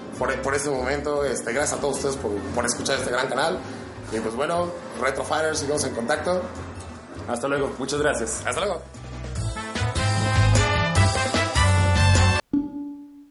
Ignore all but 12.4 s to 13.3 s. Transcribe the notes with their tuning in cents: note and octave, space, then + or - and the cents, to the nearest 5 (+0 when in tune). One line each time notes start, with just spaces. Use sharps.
D4 -35